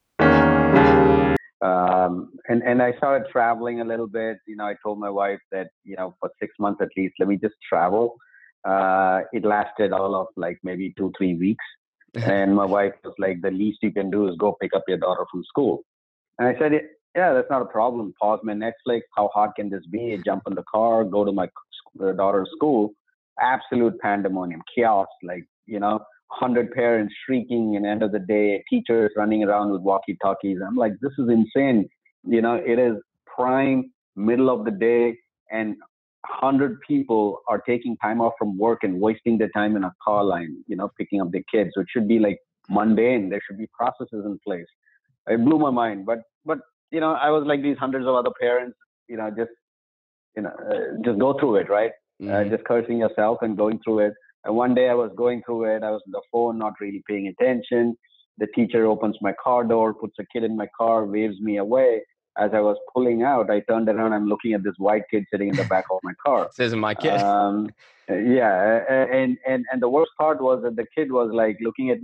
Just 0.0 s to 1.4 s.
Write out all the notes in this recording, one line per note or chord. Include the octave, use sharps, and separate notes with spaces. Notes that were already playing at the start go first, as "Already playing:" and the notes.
E2 D#3 A#3 C#4
D#2 C#3 G3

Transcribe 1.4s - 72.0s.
um, and, and I started traveling a little bit. You know, I told my wife that, you know, for six months at least, let me just travel. Uh, it lasted all of like maybe two, three weeks. and my wife was like, the least you can do is go pick up your daughter from school. And I said, yeah, that's not a problem. Pause my Netflix. How hard can this be? Jump in the car, go to my daughter's school. Absolute pandemonium, chaos. Like you know, hundred parents shrieking. And end of the day, teachers running around with walkie-talkies. I'm like, this is insane. You know, it is prime middle of the day, and hundred people are taking time off from work and wasting their time in a car line. You know, picking up their kids. So it should be like mundane. There should be processes in place. It blew my mind. But but you know, I was like these hundreds of other parents, you know, just, you know, uh, just go through it, right? Uh, mm-hmm. Just cursing yourself and going through it. And one day I was going through it. I was on the phone, not really paying attention. The teacher opens my car door, puts a kid in my car, waves me away. As I was pulling out, I turned around. I'm looking at this white kid sitting in the back of my car. this isn't my kid. Um, yeah, and and and the worst part was that the kid was like looking at